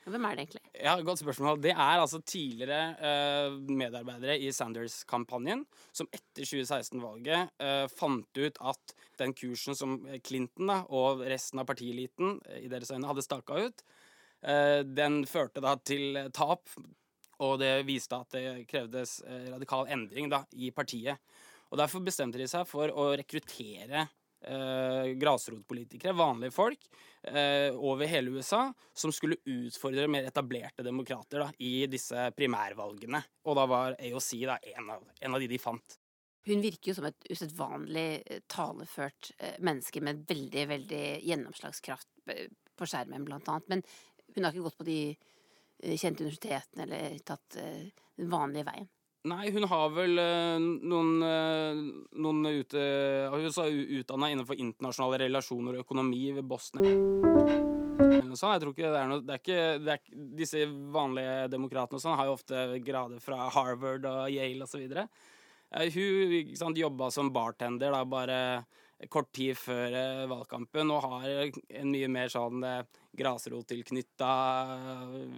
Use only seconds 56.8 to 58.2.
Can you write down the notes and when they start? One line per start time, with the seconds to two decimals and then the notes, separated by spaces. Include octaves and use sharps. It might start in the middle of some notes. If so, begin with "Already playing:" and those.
Already playing: G3
57.23 E4
57.35 D4
57.99 C#4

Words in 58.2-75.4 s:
eller noe sånt. Jeg tror ikke det er noe det er ikke, det er, Disse vanlige demokratene og sånn har jo ofte grader fra Harvard og Yale osv. Hun ikke jobba som bartender da bare kort tid før eh, valgkampen og har en mye mer sånn eh, grasrottilknytta eh,